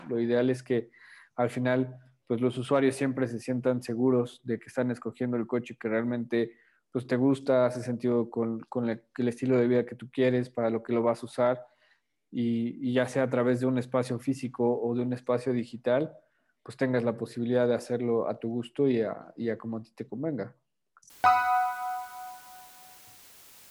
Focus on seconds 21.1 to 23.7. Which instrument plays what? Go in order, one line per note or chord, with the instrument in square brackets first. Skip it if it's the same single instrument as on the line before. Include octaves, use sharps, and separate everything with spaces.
[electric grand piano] F#5 B5 D#6 E6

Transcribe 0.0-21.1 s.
Lo ideal es que al final, pues los usuarios siempre se sientan seguros de que están escogiendo el coche que realmente pues te gusta, hace sentido con, con el, el estilo de vida que tú quieres, para lo que lo vas a usar, y, y ya sea a través de un espacio físico o de un espacio digital, pues tengas la posibilidad de hacerlo a tu gusto y a, y a como a ti te convenga.